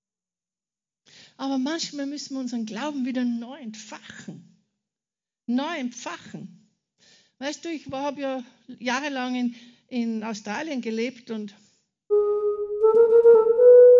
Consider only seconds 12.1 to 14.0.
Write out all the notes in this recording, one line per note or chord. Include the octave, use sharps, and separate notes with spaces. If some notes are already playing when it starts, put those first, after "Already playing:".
Already playing: G#4
A4
A#4
A#4
A#4
A4
B4